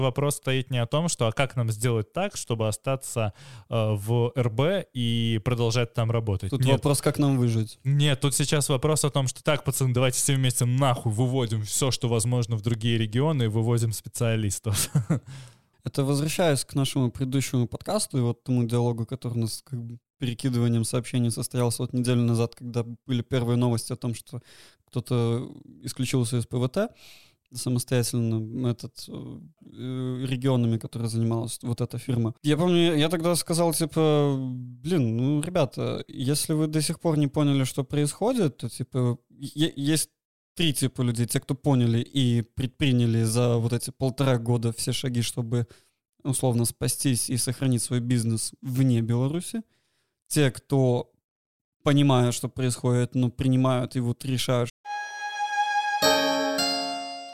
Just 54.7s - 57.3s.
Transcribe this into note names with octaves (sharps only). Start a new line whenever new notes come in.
G#5
C#4 A4 D#5 G5
F5